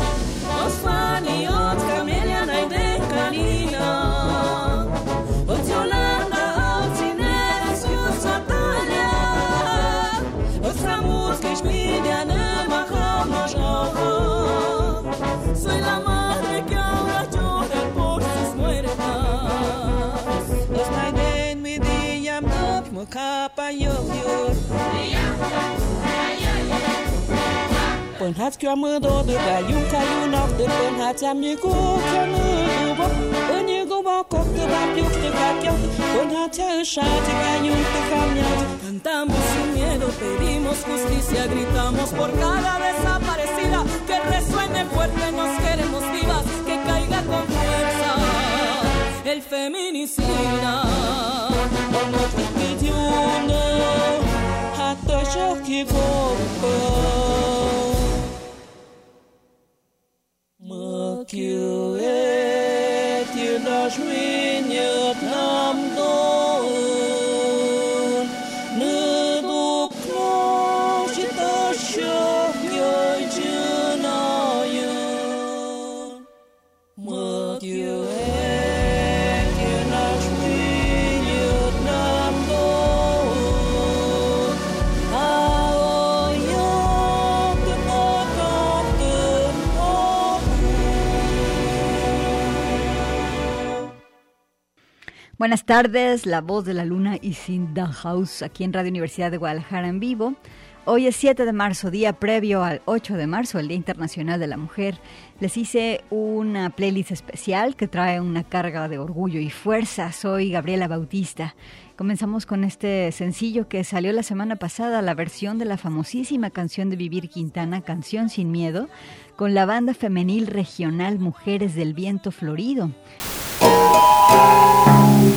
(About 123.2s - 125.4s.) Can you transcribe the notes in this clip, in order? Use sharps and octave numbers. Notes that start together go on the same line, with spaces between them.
F#3 D#4 A#4 G#5 B5
D#5
C3 G3 G#4
C#2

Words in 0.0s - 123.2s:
Osmaniyot kamelia naide kanina Otiolanda altines yusatanya Osramutskish midianem acham nojovo Soy la dok mo kapa yo yo Pon hat kyo mơ do de ba yum ka yu nok de mi go kyo mơ du bo Pon yu go ba kok de ba pyuk de Pon hat cha sha de mya Cantamos sin miedo, pedimos justicia, gritamos por cada desaparecida, que resuene fuerte, nos queremos vivas, que caiga con fuerza el feminicida. Did you know? Hasta yo equivoco. Me Buenas tardes, la voz de la luna y Cinda House aquí en Radio Universidad de Guadalajara en vivo. Hoy es 7 de marzo, día previo al 8 de marzo, el Día Internacional de la Mujer. Les hice una playlist especial que trae una carga de orgullo y fuerza. Soy Gabriela Bautista. Comenzamos con este sencillo que salió la semana pasada, la versión de la famosísima canción de Vivir Quintana, Canción sin Miedo, con la banda femenil regional Mujeres del Viento Florido.